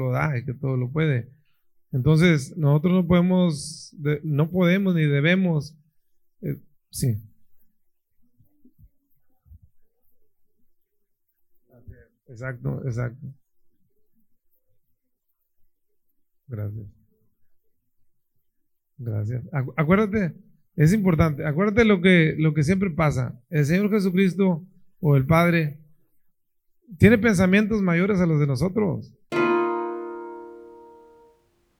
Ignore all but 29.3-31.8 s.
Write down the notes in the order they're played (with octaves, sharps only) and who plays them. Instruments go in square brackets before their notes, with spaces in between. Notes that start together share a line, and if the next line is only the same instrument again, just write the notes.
[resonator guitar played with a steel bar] A#3 D#4 [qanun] F4 B4